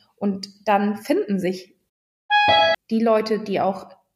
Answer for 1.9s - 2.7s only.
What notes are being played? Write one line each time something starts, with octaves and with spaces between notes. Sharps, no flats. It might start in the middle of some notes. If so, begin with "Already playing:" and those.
G#5
E5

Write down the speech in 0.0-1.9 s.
und dann finden sich